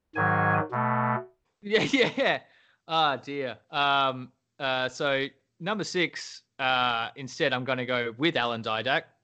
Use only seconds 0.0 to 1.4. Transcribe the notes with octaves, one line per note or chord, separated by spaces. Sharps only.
G#2 D#3 F#3 G#5
B2 A3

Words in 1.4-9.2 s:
Yeah, yeah, yeah. Oh dear. Um. Uh. So number six. Uh. Instead, I'm going to go with Alan Didak.